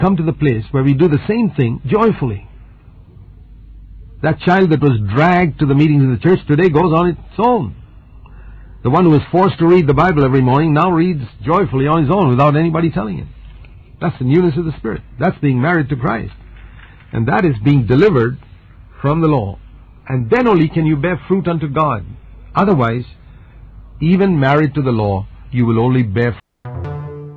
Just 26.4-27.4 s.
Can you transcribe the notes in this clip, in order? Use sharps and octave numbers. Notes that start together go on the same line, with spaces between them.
B2
F2
D3